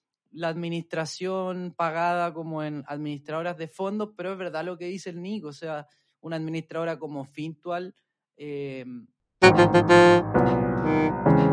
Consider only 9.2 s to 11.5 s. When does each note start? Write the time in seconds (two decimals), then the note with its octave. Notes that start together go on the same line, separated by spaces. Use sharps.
9.43 A1 G#2 D#3 F#3
9.58 F3
9.74 F3
9.89 F3
10.34 C2 A#2 F#3 B3
10.80 D#3
11.26 E2 C#3 E3 G#3 C4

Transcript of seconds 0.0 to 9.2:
la administración pagada como en administradoras de fondos, pero es verdad lo que dice el Nico, o sea, una administradora como Fintual eh,